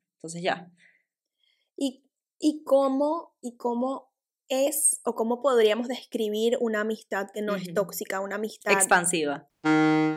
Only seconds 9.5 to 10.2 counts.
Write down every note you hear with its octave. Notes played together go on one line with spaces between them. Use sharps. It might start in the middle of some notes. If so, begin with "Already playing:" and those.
D#3